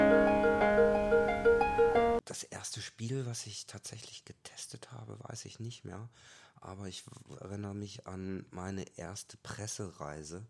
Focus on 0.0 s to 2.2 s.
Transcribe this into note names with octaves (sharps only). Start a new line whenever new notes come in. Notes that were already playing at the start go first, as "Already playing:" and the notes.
Already playing: G#3 C#4 D#4 F5
A#4
G#5
A#4
G#3 F5
A#4
G#5
A#4
F5
A#4
G#5
A#4
A#3 F5